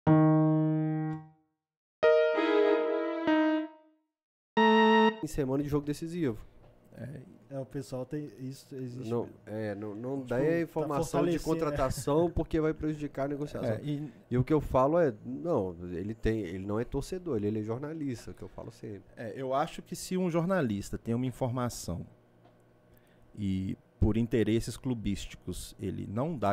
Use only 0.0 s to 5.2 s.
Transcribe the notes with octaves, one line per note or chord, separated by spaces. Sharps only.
D#3
A#4 D#5
D#4 E4 G#4
E4
D#4
A3 A#5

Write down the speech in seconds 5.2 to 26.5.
em semana de jogo decisivo. É, é, o pessoal tem isso existe. Não, é, não, não tipo, dá tá informação tá de contratação porque vai prejudicar a negociação. É, e, e, o que eu falo é, não, ele tem, ele não é torcedor, ele, ele é jornalista, que eu falo sempre. É, eu acho que se um jornalista tem uma informação e por interesses clubísticos ele não dá